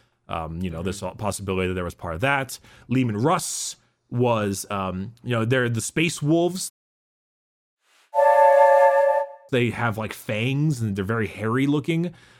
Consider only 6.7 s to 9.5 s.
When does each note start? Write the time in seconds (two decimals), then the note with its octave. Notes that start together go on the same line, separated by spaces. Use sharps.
8.14 C#5 D5 F5 A5